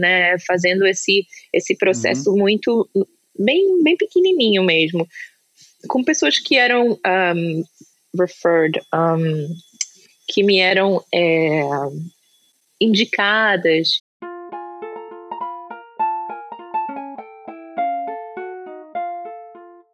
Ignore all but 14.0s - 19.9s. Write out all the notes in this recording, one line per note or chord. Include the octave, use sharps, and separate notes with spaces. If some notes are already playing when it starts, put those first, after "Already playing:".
F4
F4 G#5
A4
A#5
F4
A#5
F4 B5
A#4 A#5
F4 A5
A#4 G#5
A#5
F4
A5
C#4
G#5
A4 G5
E4 G5
C#4 F5
A4
F#4
D#4
F4 F5
A4
F4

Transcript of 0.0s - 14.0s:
né, fazendo esse, esse processo uhum. muito, bem, bem pequenininho mesmo, com pessoas que eram um, referred, um, que me eram é, indicadas,